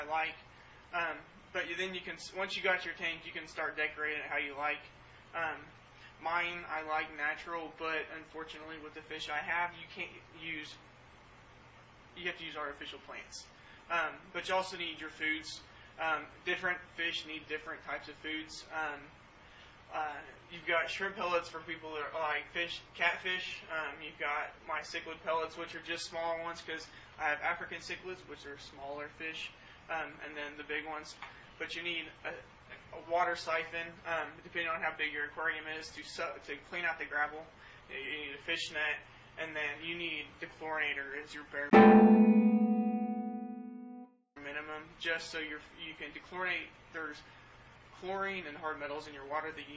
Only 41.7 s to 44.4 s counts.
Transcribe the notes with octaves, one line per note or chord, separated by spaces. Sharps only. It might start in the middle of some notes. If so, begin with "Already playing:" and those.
G#3 A3 B3 F4 A4 G5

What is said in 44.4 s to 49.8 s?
minimum, just so you're, you can dechlorinate. There's chlorine and hard metals in your water that you